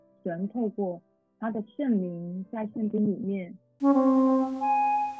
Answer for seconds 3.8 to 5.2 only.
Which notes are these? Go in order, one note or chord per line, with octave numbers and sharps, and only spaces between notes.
C#4
C4
G#5